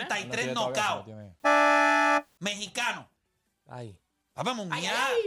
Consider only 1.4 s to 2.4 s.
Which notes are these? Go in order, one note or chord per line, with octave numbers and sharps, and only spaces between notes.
D4 D5 E5 G#5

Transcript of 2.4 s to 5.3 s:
Mexicano. Ay. Papá, Munguía.